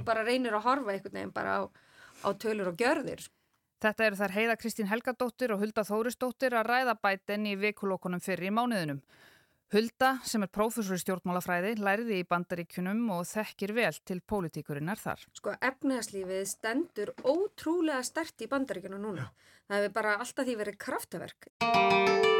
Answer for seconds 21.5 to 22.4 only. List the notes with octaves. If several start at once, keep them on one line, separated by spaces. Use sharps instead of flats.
A#3
G3
G3
A4
D5